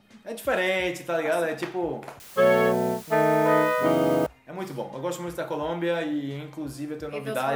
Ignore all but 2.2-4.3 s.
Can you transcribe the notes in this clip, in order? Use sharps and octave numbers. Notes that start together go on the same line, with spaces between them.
B2 F#3 A3 A4 C#5
D#3 A3 D#4
B4 D#5
F#2 C#3 E3 B3 D#4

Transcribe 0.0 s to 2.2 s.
É diferente, tá ligado? É tipo,